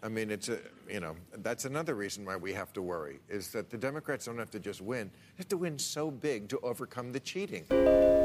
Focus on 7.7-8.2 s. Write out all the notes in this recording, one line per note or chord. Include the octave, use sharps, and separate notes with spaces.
C#4 F4 G#4 C5
D#5
D#5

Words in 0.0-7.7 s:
I mean, it's a, you know, that's another reason why we have to worry is that the Democrats don't have to just win; they have to win so big to overcome the cheating.